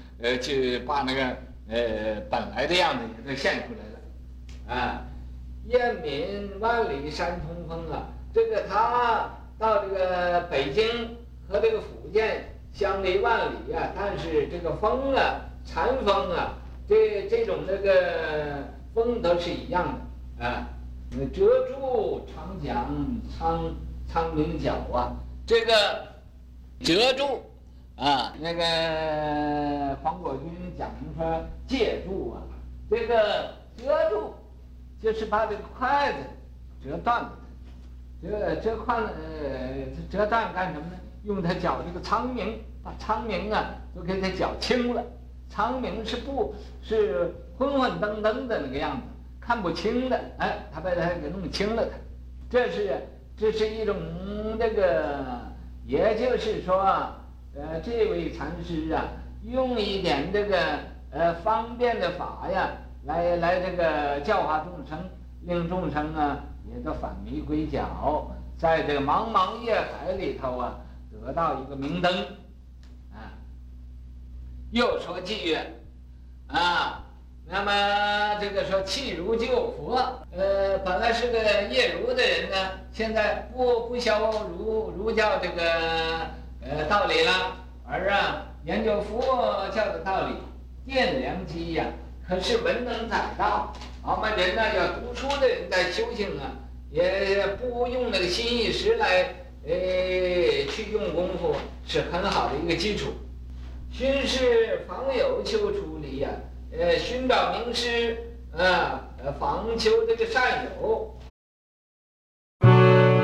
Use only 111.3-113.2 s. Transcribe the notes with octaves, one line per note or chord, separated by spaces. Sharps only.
B2 D3 F#3 D4